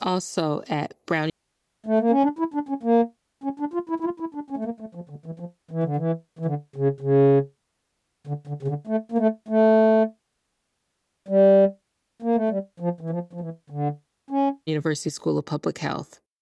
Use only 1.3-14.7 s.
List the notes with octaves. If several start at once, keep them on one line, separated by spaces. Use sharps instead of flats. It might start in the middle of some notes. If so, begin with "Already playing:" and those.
A3
A#3
C#4
D4
E4
D4
C#4
A#3
C#4
D4
F4
E4
E4
F4
E4
D4
C#4
A3
A#3
A3
F3
D3
E3
F3
E3
D3
E3
E3
D3
C#3
C#3
D3
D3
C#3
D3
A3
A#3
A3
A3
G3
A#3
A3
G3
F3
E3
F3
F3
E3
D3
C#4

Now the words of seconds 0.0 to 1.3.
also at Brown